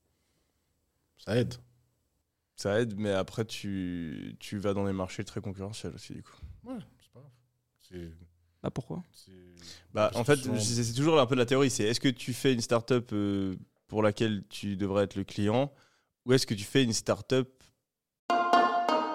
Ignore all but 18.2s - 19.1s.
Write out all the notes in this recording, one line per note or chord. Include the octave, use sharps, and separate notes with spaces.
F4
F4
D#4